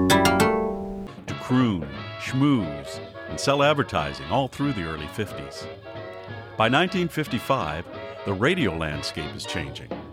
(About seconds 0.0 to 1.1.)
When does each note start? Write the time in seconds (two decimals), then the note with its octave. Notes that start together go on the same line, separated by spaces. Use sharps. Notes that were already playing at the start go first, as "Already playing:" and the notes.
Already playing: F#2
0.10 G3 E4
0.25 A#3
0.40 A3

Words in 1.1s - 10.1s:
to croon, schmooze, and sell advertising all through the early 50s. By 1955, the radio landscape is changing